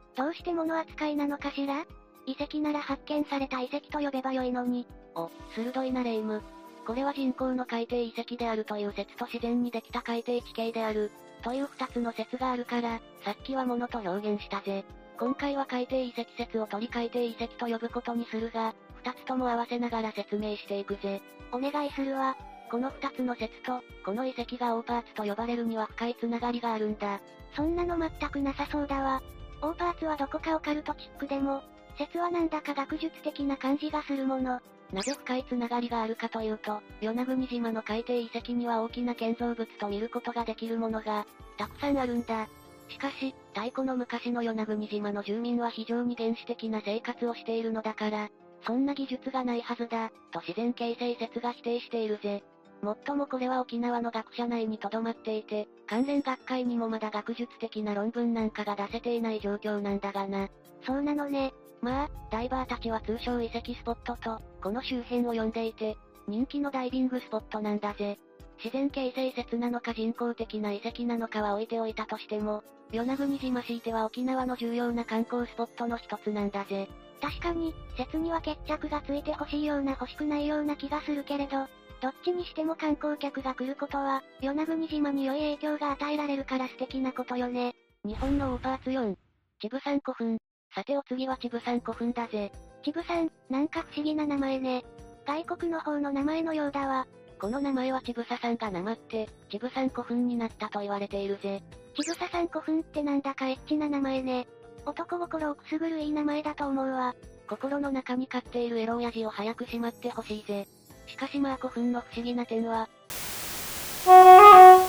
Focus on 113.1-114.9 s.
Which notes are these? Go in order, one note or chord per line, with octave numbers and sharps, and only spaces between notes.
F#4
F#4
G#4
F#4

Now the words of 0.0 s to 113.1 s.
どうして物扱いなのかしら？遺跡なら発見された遺跡と呼べばよいのに。お、鋭いなレイム。これは人工の海底遺跡であるという説と自然にできた海底地形である、という二つの説があるから、さっきは物と表現したぜ。今回は海底遺跡説を取り海底遺跡と呼ぶことにするが、二つとも合わせながら説明していくぜ。お願いするわ。この二つの説と、この遺跡がオーパーツと呼ばれるには深いつながりがあるんだ。そんなの全くなさそうだわ。オーパーツはどこかオカルトチックでも、説はなんだか学術的な感じがするもの。なぜ深いつながりがあるかというと、与那国島の海底遺跡には大きな建造物と見ることができるものが、たくさんあるんだ。しかし、太古の昔の与那国島の住民は非常に原始的な生活をしているのだから、そんな技術がないはずだ、と自然形成説が否定しているぜ。もっともこれは沖縄の学者内に留まっていて、関連学会にもまだ学術的な論文なんかが出せていない状況なんだがな。そうなのね。まあ、ダイバーたちは通称遺跡スポットと、この周辺を呼んでいて、人気のダイビングスポットなんだぜ。自然形成説なのか人工的な遺跡なのかは置いておいたとしても、与那国島シーテは沖縄の重要な観光スポットの一つなんだぜ。確かに、説には決着がついて欲しいような欲しくないような気がするけれど、どっちにしても観光客が来ることは、与那国島に良い影響が与えられるから素敵なことよね。日本のオーパーツ4。チブサン古墳。さてお次はチブサン古墳だぜ。チブサン、なんか不思議な名前ね。外国の方の名前のようだわ。この名前はチブサさんがなまって、チブサン古墳になったと言われているぜ。チブサさん古墳ってなんだかエッチな名前ね。男心をくすぐるいい名前だと思うわ。心の中に飼っているエロ親父を早くしまってほしいぜ。しかしまあ古墳の不思議な点は、